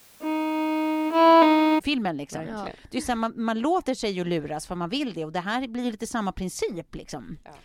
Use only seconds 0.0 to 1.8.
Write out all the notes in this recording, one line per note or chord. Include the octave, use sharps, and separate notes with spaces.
D#4
E4
D#4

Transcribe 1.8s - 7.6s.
filmen. Liksom. Det är så här, man, man låter sig ju luras för man vill det och det här blir lite samma princip. Liksom. Ja.